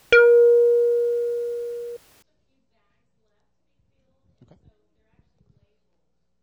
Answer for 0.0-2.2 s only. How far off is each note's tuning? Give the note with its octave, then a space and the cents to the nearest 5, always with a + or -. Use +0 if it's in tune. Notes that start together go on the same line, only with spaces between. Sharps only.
A#4 +35